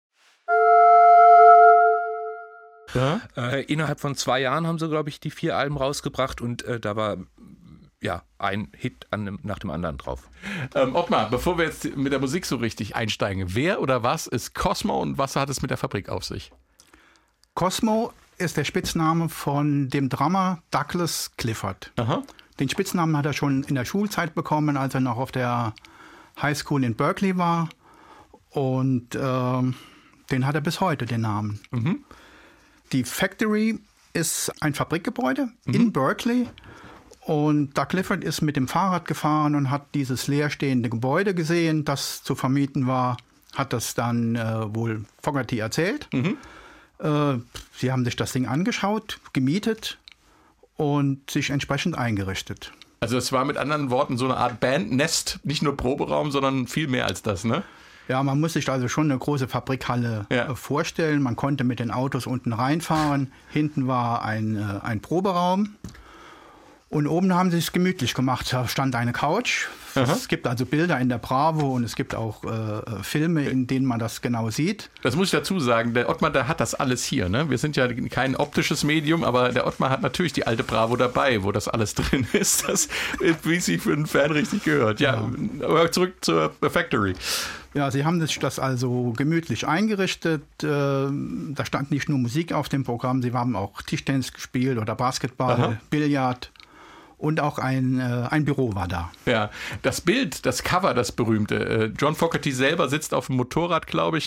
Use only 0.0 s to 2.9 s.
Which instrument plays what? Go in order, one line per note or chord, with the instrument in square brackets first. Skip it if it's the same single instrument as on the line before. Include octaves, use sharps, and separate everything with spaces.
[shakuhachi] A4 [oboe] F5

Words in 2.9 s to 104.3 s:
Ja. Äh, innerhalb von zwei Jahren haben sie, glaube ich, die vier Alben rausgebracht und äh, da war ja ein Hit an, nach dem anderen drauf. Ähm, Ottmar, bevor wir jetzt mit der Musik so richtig einsteigen, wer oder was ist Cosmo und was hat es mit der Fabrik auf sich? Cosmo ist der Spitzname von dem Drummer Douglas Clifford. Aha. Den Spitznamen hat er schon in der Schulzeit bekommen, als er noch auf der High School in Berkeley war. Und äh, den hat er bis heute, den Namen. Mhm. Die Factory ist ein Fabrikgebäude mhm. in Berkeley. Und Doug Clifford ist mit dem Fahrrad gefahren und hat dieses leerstehende Gebäude gesehen, das zu vermieten war. Hat das dann äh, wohl Fogerty erzählt. Mhm. Äh, sie haben sich das Ding angeschaut, gemietet und sich entsprechend eingerichtet. Also es war mit anderen Worten so eine Art Bandnest, nicht nur Proberaum, sondern viel mehr als das, ne? Ja, man muss sich also schon eine große Fabrikhalle ja. Äh, vorstellen. Man konnte mit den Autos unten reinfahren. Hinten war ein, äh, ein Proberaum. Und oben haben sie es gemütlich gemacht. Da stand eine Couch. Aha. Es gibt also Bilder in der Bravo und es gibt auch äh, Filme, in denen man das genau sieht. Das muss ich dazu sagen. Der Ottmar, der hat das alles hier. Ne? Wir sind ja kein optisches Medium, aber der Ottmar hat natürlich die alte Bravo dabei, wo das alles drin ist, das, wie sie für einen Fan richtig gehört. Ja, ja. aber zurück zur Factory. Ja, sie haben sich das also gemütlich eingerichtet. Äh, da stand nicht nur Musik auf dem Programm, sie haben auch Tischtennis gespielt oder Basketball, Aha. Billard und auch ein, äh, ein Büro war da. Ja, das Bild, das Cover, das berühmte. Äh, John Fogerty selber sitzt auf dem Motorrad, glaube ich.